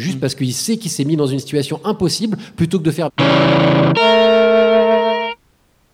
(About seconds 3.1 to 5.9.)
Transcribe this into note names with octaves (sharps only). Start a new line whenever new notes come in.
C#3 E3 G3 C#4
A3 A#4